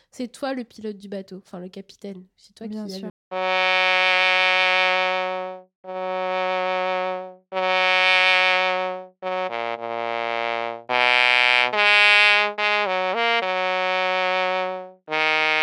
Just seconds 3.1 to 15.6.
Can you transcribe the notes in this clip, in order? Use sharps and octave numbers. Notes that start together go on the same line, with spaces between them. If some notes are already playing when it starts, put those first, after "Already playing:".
F#3
F#3
F#3
F#3
A#2
A#2
B2
G#3
G#3
F#3
A#3
F#3
D#3